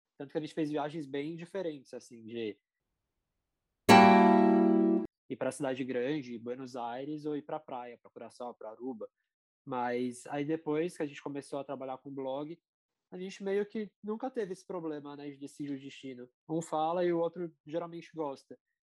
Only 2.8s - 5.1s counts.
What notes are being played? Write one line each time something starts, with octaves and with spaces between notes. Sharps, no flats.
G3 A#3 E4 F#4 G5 A5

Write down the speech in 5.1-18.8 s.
ir para a cidade grande, Buenos Aires, ou ir para a praia, para Curaçao, para Aruba. Mas aí depois que a gente começou a trabalhar com blog, a gente meio que nunca teve esse problema, né, de decidir o destino. Um fala e o outro geralmente gosta.